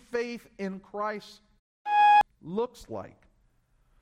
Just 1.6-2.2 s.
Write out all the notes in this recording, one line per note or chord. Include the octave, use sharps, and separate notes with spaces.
G#5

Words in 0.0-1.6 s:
faith in Christ